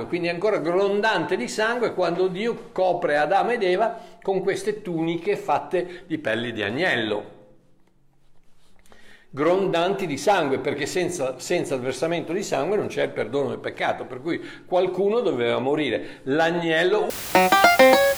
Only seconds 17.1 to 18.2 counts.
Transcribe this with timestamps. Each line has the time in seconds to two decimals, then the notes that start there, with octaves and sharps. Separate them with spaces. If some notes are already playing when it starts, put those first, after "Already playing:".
17.35 F#3
17.52 G4
17.64 F5
17.79 C4
17.93 C#5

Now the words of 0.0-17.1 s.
quindi ancora grondante di sangue quando Dio copre Adamo ed Eva con queste tuniche fatte di pelli di agnello. Grondanti di sangue, perché senza, senza il versamento di sangue non c'è il perdono del peccato, per cui qualcuno doveva morire. L'agnello,